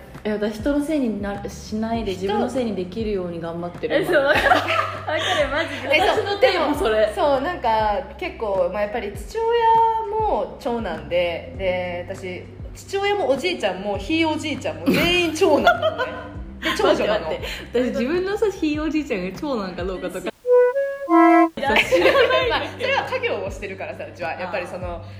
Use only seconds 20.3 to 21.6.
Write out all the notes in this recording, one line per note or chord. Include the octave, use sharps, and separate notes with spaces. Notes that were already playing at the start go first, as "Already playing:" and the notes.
B4
C#5
E4 F5 C6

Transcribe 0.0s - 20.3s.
え私人のせいになしないで自分のせいにできるように頑張ってる今えそう？分かるマジで。私のテーマそれ。そうなんか結構、まあ、やっぱり父親も長男でで私父親もおじいちゃんもひいおじいちゃんも全員長男なのね。で長女なの待って私自分のさひいおじいちゃんが長男かどうかとかさ。